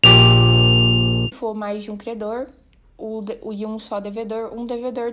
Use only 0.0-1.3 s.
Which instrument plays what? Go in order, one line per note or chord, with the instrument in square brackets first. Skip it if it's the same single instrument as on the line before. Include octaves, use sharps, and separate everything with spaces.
[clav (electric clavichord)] A#1 A#2 G4 [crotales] F7